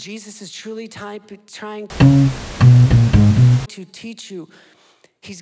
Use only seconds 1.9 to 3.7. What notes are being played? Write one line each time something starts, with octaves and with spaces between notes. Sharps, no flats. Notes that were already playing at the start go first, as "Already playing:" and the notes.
C#3
B2
A#2
G#2
B2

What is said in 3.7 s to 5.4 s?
to teach you. He's